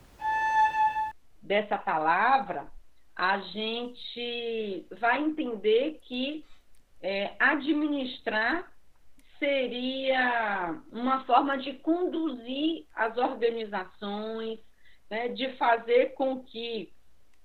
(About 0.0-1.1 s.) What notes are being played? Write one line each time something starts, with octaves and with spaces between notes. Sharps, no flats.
A5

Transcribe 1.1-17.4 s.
dessa palavra, a gente vai entender que é, administrar seria uma forma de conduzir as organizações, né, de fazer com que